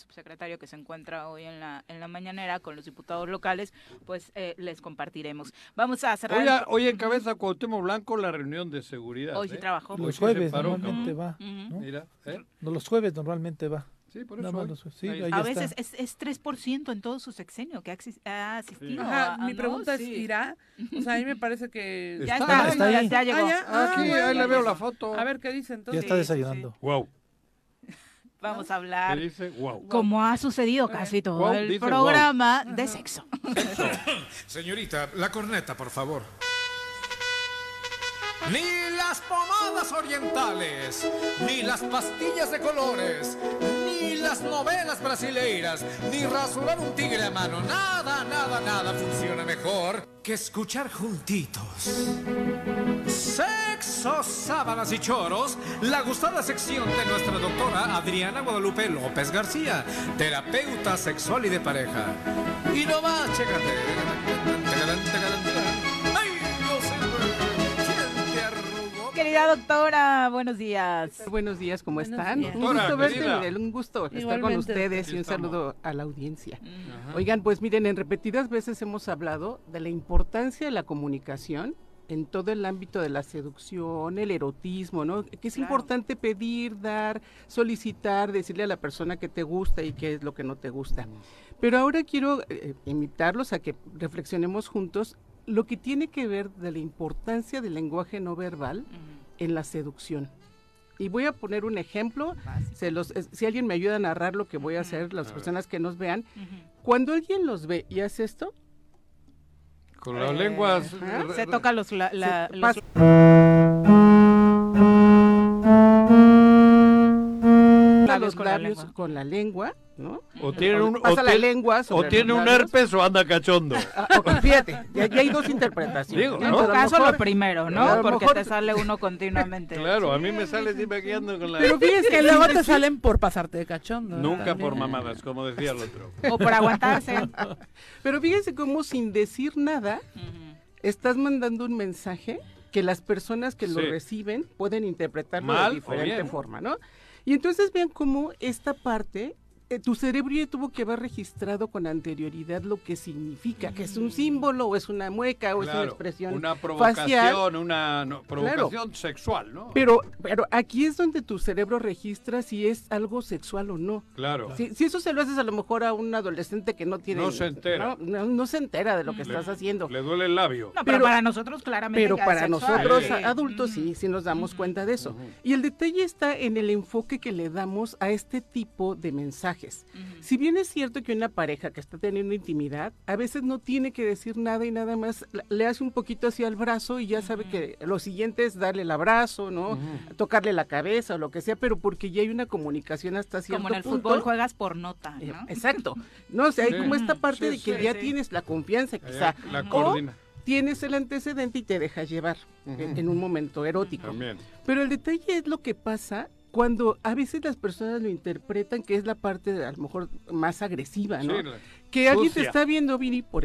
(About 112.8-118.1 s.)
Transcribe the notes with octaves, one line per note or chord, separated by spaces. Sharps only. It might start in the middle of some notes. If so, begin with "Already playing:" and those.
E3
G#3
G#3
A3
A#3
A#3